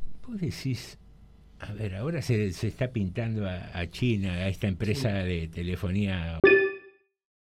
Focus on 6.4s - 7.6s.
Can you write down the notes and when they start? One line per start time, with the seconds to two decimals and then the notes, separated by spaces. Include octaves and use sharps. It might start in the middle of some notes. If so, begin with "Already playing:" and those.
6.44 G4 A6 D#7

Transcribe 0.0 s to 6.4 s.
vos decís, a ver, ahora se, se está pintando a, a China, a esta empresa de telefonía